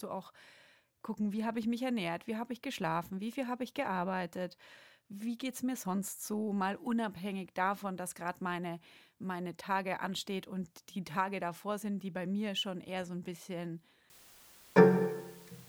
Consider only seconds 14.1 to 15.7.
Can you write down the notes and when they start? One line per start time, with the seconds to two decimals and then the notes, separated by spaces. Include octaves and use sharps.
14.76 C#3 F3 F#3 G4 A4